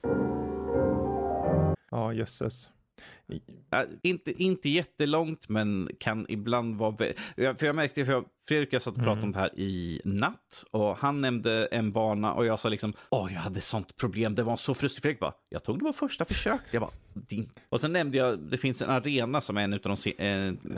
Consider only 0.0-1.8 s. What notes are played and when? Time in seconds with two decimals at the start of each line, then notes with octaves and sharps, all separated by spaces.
0.04 D2 C3 G3 A#4
0.68 A#4
0.74 D2 C3 G3 C5
1.05 G5
1.17 F5
1.30 D#5
1.43 F2 D#3 G3 D5